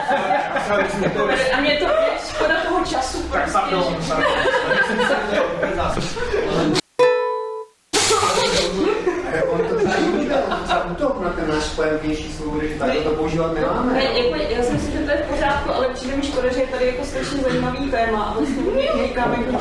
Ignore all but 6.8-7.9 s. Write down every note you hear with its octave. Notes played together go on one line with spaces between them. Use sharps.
A4 B4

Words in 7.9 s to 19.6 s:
Ale on to to útok na ten náš pojem vnější svobody, že tady to používat nemáme. Ne, jako, já si myslím, že to je v pořádku, ale přijde mi škoda, že je tady jako strašně zajímavý téma a vlastně my říkáme